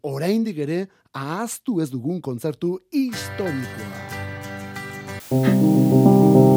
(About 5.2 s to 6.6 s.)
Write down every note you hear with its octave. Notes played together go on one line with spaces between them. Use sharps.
C3
G3
D#3
C3
C3
G3
D#3
C3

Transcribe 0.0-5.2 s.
oraindik ere, ahaztu ez dugun kontzertu historikoa.